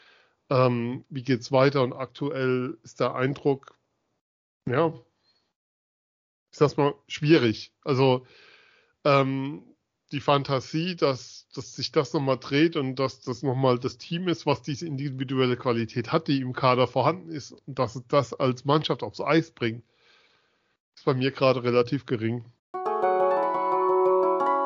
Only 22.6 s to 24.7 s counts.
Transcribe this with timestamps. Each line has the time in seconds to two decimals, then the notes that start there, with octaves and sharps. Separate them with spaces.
22.74 F#4
22.85 A3 G#4
23.02 F#3 F#5
23.20 F#3 G#5
23.31 A5
23.36 E4
23.43 B5
23.54 F#3 C#6
23.72 F#3
23.89 F#3
24.05 F#3
24.23 E4
24.40 C#4
24.46 B5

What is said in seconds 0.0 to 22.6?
ähm, wie geht's weiter? Und aktuell ist der Eindruck, ja, ist das mal schwierig. Also ähm, die Fantasie, dass, dass sich das nochmal dreht und dass das nochmal das Team ist, was diese individuelle Qualität hat, die im Kader vorhanden ist und dass es das als Mannschaft aufs Eis bringt, ist bei mir gerade relativ gering.